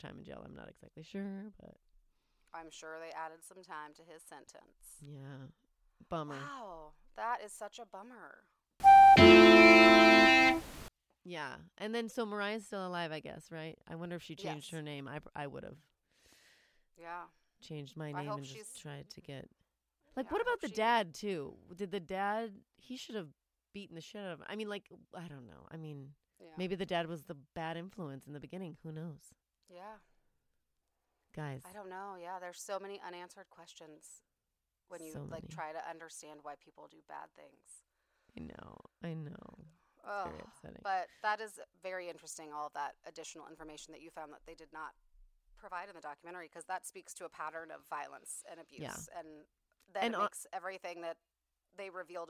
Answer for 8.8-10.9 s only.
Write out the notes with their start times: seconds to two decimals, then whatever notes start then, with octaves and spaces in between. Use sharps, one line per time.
8.84 G5
9.17 A3 C4 E4 F4 A4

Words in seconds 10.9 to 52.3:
Yeah. And then so Mariah's still alive, I guess, right? I wonder if she changed Yes. her name. I I would have Yeah. changed my name and just tried to get Like Yeah, what about the she- dad too? Did the dad he should have beaten the shit out of him. I mean like I don't know. I mean Yeah. maybe the dad was the bad influence in the beginning. Who knows? Yeah. Guys. I don't know. Yeah, there's so many unanswered questions when you So like try to understand why people do bad things. I know. I know. Oh, very upsetting. But that is very interesting. All of that additional information that you found that they did not provide in the documentary because that speaks to a pattern of violence and abuse, Yeah. and then And makes everything that they revealed